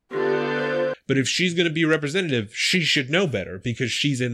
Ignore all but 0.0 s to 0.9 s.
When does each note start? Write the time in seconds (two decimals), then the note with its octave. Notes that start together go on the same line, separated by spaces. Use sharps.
0.11 D3 B3 F4 G4 G6
0.58 C5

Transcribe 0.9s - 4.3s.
But if she's going to be a representative, she should know better because she's in